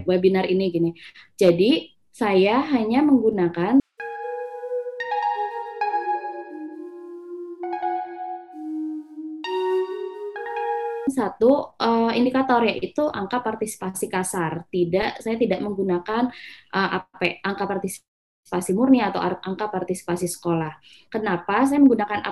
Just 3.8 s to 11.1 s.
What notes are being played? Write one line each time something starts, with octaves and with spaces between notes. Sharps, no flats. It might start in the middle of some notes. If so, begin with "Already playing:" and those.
A#4 G#5
B4
A#5
G#5
A#5
G#4
A#4
A#4
G#4 G#5
F4
F#4
D5
F4
D#4
F4
F#5
G#5
F#5
D#4
F#4 A#5
G#4
G#4
A#4 G#5
A#5
G#5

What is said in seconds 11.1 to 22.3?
satu uh, indikator yaitu angka partisipasi kasar. Tidak, saya tidak menggunakan uh, apa angka partisipasi murni atau angka partisipasi sekolah. Kenapa saya menggunakan